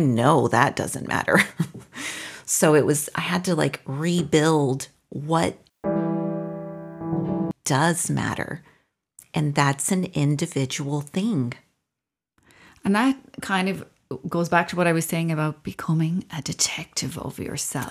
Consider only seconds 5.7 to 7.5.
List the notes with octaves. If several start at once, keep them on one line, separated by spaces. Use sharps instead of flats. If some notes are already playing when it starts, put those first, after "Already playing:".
E3 G3
E3
D3 F#3
E3 G3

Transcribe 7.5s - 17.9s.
does matter. And that's an individual thing. And that kind of goes back to what I was saying about becoming a detective of yourself.